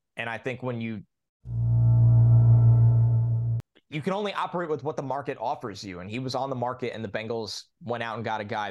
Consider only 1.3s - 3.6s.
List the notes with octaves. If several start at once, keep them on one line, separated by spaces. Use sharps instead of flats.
A#1 A2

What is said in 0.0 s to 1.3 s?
And I think when you